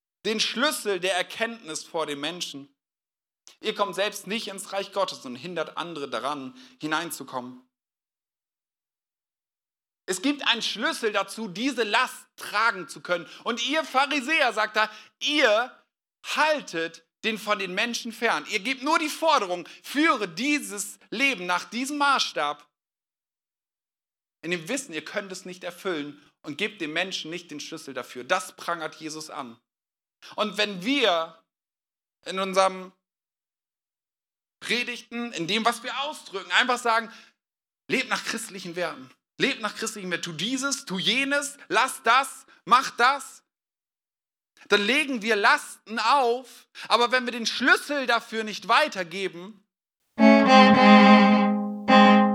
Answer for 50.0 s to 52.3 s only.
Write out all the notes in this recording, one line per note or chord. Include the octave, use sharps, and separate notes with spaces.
A3 C#4
G#3 C4
G#3 C4
G#3 C4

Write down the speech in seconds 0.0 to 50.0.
den Schlüssel der Erkenntnis vor dem Menschen. Ihr kommt selbst nicht ins Reich Gottes und hindert andere daran, hineinzukommen. Es gibt einen Schlüssel dazu, diese Last tragen zu können. Und ihr Pharisäer, sagt er, ihr haltet den von den Menschen fern. Ihr gebt nur die Forderung, führe dieses Leben nach diesem Maßstab, in dem Wissen, ihr könnt es nicht erfüllen und gebt dem Menschen nicht den Schlüssel dafür. Das prangert Jesus an. Und wenn wir in unserem Predigten, in dem, was wir ausdrücken, einfach sagen, lebt nach christlichen Werten, Lebt nach christlichem Wert. Tu dieses, tu jenes, lass das, mach das. Dann legen wir Lasten auf, aber wenn wir den Schlüssel dafür nicht weitergeben,